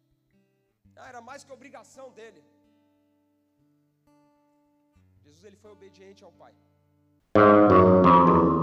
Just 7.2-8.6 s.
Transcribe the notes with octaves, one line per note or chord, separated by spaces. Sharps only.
G#2
F#2
F2
E2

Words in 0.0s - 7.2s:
Ah, era mais que obrigação dele. Jesus ele foi obediente ao Pai.